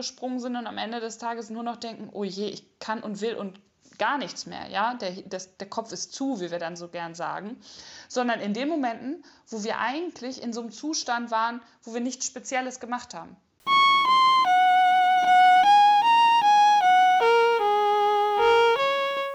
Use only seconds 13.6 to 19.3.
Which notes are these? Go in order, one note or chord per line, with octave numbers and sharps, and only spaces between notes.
C#6
C6
F#5
F#5
G#5
A#5
G#5
F#5
A#4
G#4
A#4
C#5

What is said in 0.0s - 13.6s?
gesprungen sind und am Ende des Tages nur noch denken, oh je, ich kann und will und gar nichts mehr, ja, der, das, der Kopf ist zu, wie wir dann so gern sagen, sondern in den Momenten, wo wir eigentlich in so einem Zustand waren, wo wir nichts Spezielles gemacht haben.